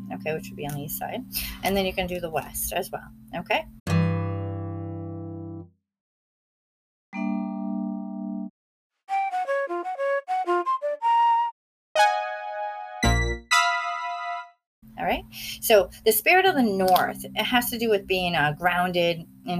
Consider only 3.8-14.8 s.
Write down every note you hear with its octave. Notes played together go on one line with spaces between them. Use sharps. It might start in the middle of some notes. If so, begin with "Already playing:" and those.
G2 E3
G3 A#3 D4 E5
G5
F#5
C#5
F4
F#5
C#5
F#5
F4
C6
D5
A#5
D#5 F#5 G#5
A#1 A#2 A#3 B6
F5 B5 D#6 E6 B6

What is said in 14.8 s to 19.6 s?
All right. So the spirit of the north, it has to do with being uh, grounded in